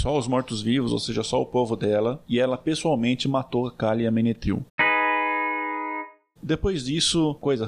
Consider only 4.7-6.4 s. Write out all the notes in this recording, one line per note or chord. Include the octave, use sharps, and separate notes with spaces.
D#4 G#4 B4